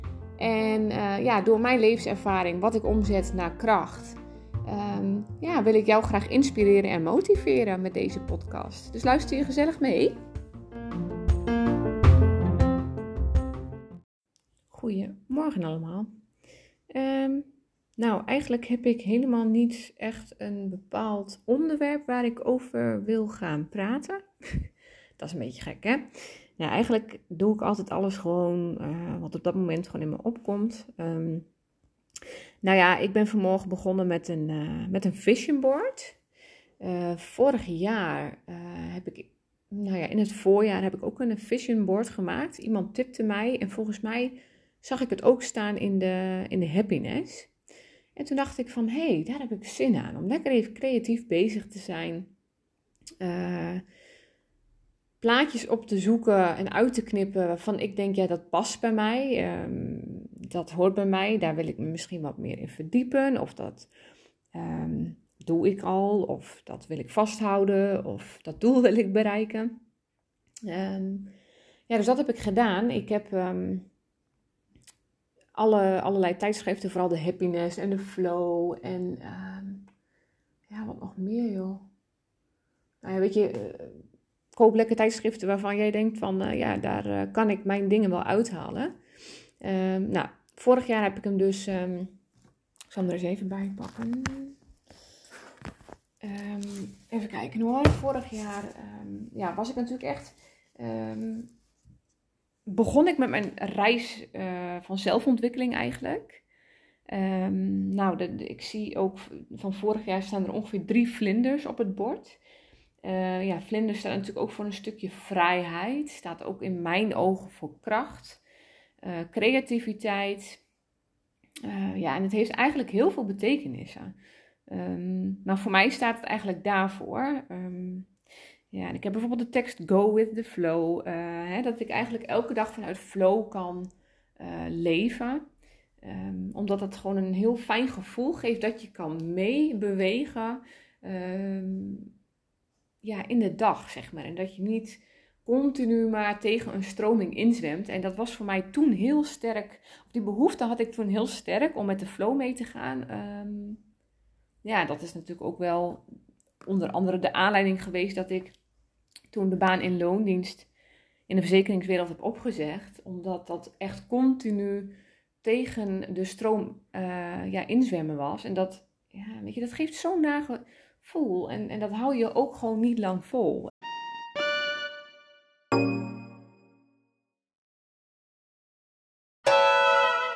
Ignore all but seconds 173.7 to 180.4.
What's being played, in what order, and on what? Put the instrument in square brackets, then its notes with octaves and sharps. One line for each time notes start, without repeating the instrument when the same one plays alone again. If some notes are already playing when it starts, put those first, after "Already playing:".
[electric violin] A#5
D5 F#6
[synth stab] A#2 G3 A#3 C#4 D#7
[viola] B4 E5 [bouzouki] C#5 G5 A5